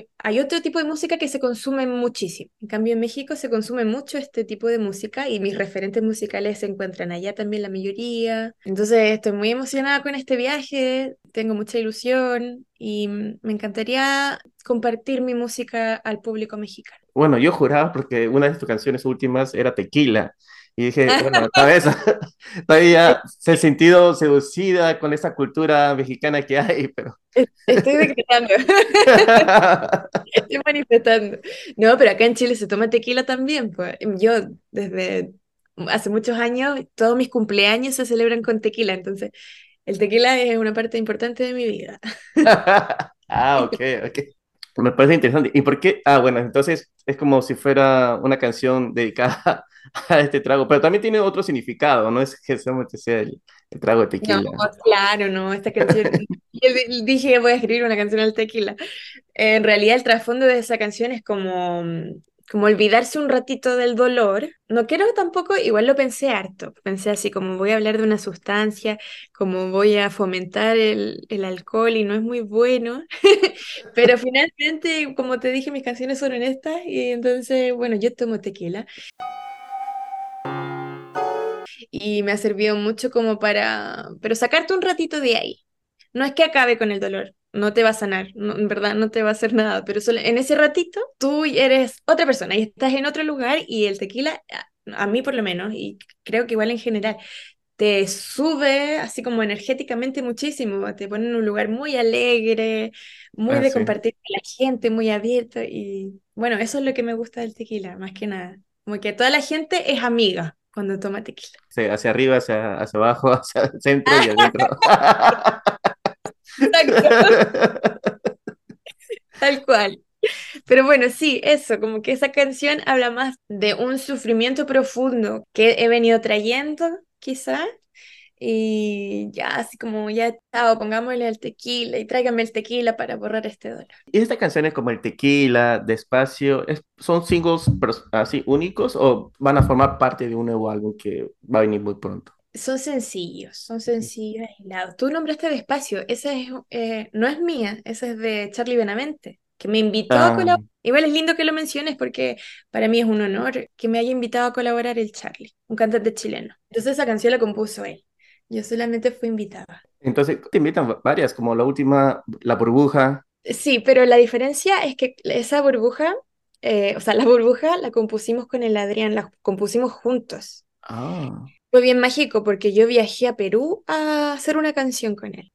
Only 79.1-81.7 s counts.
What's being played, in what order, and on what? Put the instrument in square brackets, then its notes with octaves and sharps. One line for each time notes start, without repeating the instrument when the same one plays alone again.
[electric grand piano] F#5 D#6 [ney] G5
[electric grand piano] C#3 [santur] F3 D6
[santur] F#3 D4 F5 [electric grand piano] G#4 D#6 F#6 [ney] A4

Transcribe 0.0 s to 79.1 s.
hay, otro tipo de música que se consume muchísimo. En cambio, en México se consume mucho este tipo de música y mis referentes musicales se encuentran allá también la mayoría. Entonces estoy muy emocionada con este viaje, tengo mucha ilusión y me encantaría compartir mi música al público mexicano. Bueno, yo juraba porque una de tus canciones últimas era Tequila y dije, bueno, tal vez todavía se ha sentido seducida con esa cultura mexicana que hay, pero... Estoy decretando. Estoy manifestando. No, pero acá en Chile se toma tequila también. Pues. Yo desde hace muchos años, todos mis cumpleaños se celebran con tequila, entonces el tequila es una parte importante de mi vida. ah, ok, ok. Me parece interesante. ¿Y por qué? Ah, bueno, entonces es como si fuera una canción dedicada a este trago, pero también tiene otro significado, no es que sea el, trago de No, tequila. claro, no, esta canción, yo di- dije voy a escribir una canción al tequila. En realidad el trasfondo de esa canción es como, como olvidarse un ratito del dolor. No quiero tampoco, igual lo pensé harto, pensé así como voy a hablar de una sustancia, como voy a fomentar el, el alcohol y no es muy bueno, pero finalmente, como te dije, mis canciones son honestas y entonces, bueno, yo tomo tequila